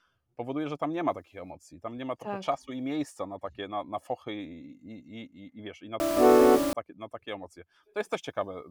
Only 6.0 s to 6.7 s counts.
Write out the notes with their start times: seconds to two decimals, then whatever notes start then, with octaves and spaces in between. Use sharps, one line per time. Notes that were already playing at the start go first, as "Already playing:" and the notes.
Already playing: D4 E4
6.10 E4
6.17 B3 D4 F#4 A4
6.40 C#4